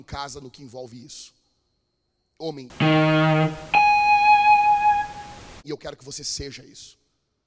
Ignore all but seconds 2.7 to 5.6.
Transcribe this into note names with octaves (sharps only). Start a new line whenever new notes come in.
D#3
G#5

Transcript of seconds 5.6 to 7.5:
e eu quero que você seja isso.